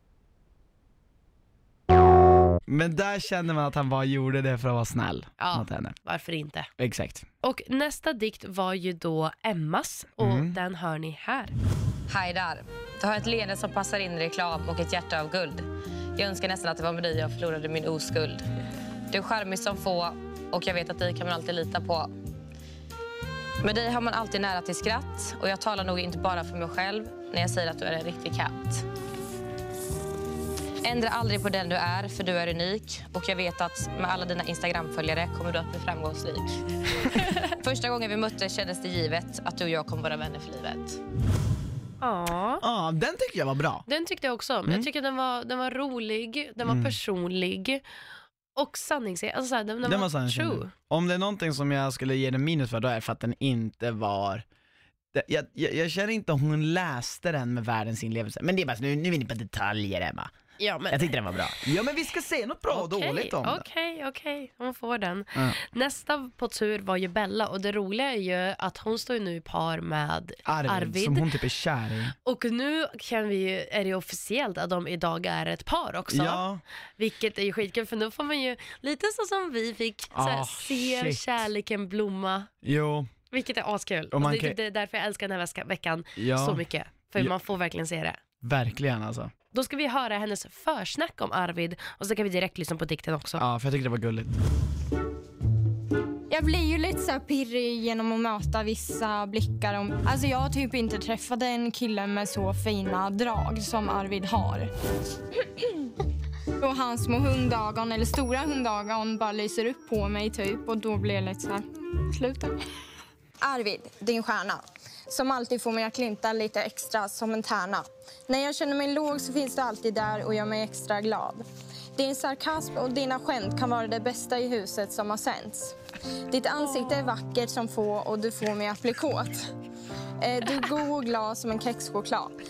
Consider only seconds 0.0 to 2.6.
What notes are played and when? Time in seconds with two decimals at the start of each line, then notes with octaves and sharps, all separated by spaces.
1.89 F2 F#4